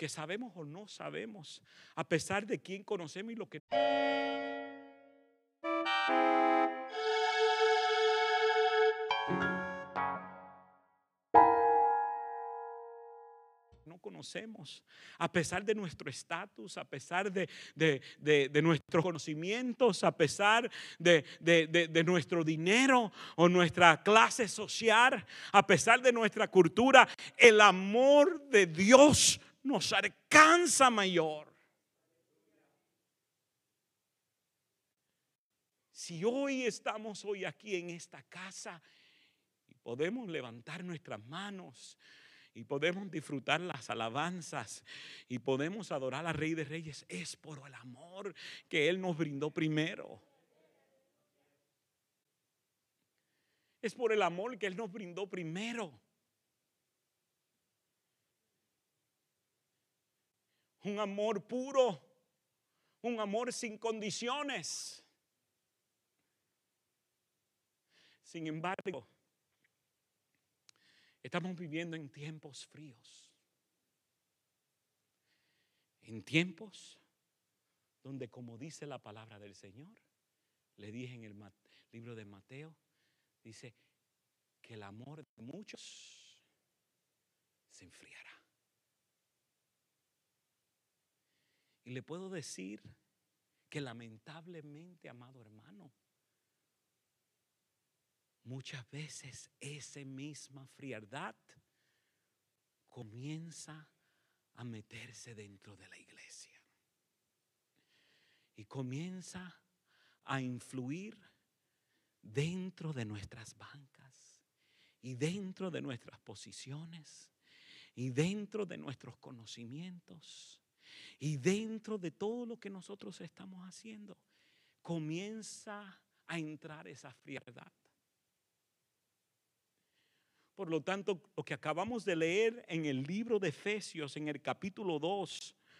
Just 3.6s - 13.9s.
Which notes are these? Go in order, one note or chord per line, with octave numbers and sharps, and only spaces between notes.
C#4 A#4 D5 F5
E4 D5
G5 A#5 D6 E6 F#6 G6
C4 E4 G#4
A4 F#5 G#6
C#5 F#5 G5 A5 B5
C#3 F#3
F6 G#6
F#2 C#3 C#4
A#4 F5 G5 G#5 A#5 B5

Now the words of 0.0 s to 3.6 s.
que sabemos o no sabemos, a pesar de quién conocemos y lo que